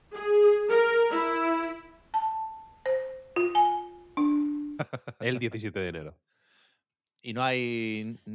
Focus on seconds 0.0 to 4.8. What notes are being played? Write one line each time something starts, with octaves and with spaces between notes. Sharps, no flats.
G#4
A#4
E4
A5
C5
F4
G#5
D4